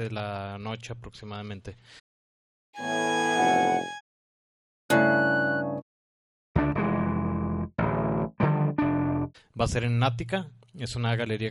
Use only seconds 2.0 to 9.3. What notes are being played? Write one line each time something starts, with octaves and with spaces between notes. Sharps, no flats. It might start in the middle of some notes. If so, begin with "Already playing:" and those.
A2 E3 B3 G#5 G#6
F1 F#5
G2 C#3 A3 E4 F#6
C#2 D3 D4
F1 E3 G#3
D1 A1
D3 D#3 F3 G3
F1 D4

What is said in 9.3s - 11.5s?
Va a ser en Nática, es una galería